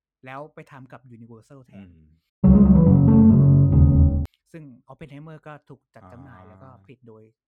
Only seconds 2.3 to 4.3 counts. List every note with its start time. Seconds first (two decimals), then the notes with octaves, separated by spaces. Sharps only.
2.44 C#2 C#3 F#3
2.55 G#3
2.65 F#3
2.75 E3
2.86 F#1 F#2 C#3 F#3
3.08 A3
3.29 F#1 F#2 C#3
3.72 E1 D#2 C#3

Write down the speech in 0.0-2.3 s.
แล้วไปทำกับ Universal แทนอืม